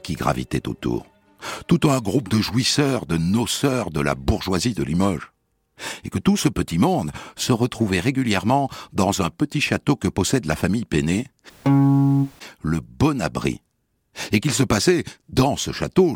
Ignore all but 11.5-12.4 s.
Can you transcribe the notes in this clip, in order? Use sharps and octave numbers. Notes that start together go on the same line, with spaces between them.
C#3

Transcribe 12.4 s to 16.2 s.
le Bon Abri. Et qu'il se passait, dans ce château,